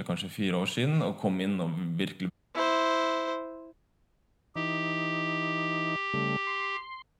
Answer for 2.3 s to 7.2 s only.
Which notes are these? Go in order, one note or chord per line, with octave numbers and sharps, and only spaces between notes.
E4 C5
E3 D#4 G4
C#3 G3 A3
C6